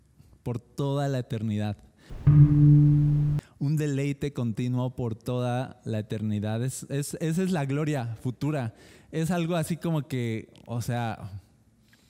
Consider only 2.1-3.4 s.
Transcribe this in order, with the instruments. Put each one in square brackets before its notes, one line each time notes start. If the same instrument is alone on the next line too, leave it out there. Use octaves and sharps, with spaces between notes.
[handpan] D3